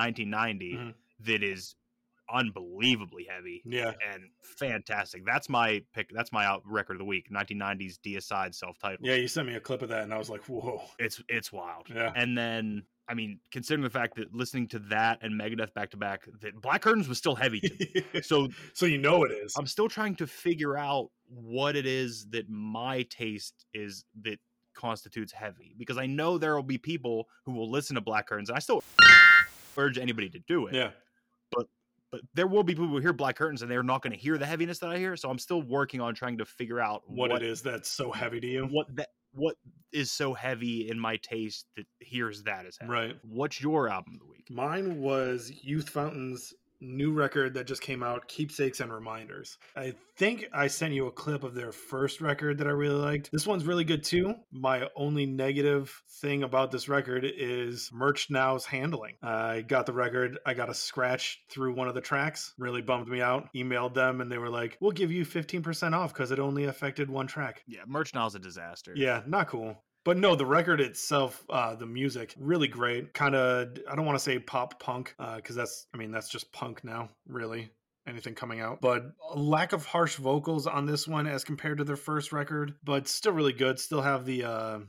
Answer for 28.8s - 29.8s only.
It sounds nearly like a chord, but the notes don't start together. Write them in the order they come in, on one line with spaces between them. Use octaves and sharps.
F6 A#6 G6 C7 A6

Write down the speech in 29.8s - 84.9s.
urge anybody to do it. yeah. But there will be people who hear Black Curtains and they're not going to hear the heaviness that I hear. So I'm still working on trying to figure out What, it is that's so heavy to you. What that what is so heavy in my taste that hears that as heavy. Right. What's your album of the week? Mine was Youth Fountain's new record that just came out, Keepsakes and Reminders. I think I sent you a clip of their first record that I really liked. This one's really good too. My only negative thing about this record is MerchNow's handling. I got the record, I got a scratch through one of the tracks, really bummed me out. Emailed them and they were like, we'll give you 15% off because it only affected one track. Yeah, MerchNow's a disaster. Yeah, not cool. But no, the record itself, uh, the music, really great. Kind of, I don't want to say pop punk, because that's, I mean, that's just punk now, really. Anything coming out, but lack of harsh vocals on this one as compared to their first record, but still really good. Still have the, uh,